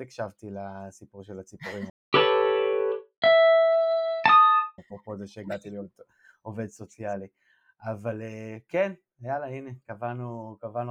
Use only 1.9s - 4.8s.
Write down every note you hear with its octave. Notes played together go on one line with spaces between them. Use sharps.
G4 A4 B4 C#5 A5
E5
A5 D#6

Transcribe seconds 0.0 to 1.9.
הקשבתי לסיפור של הציפורים,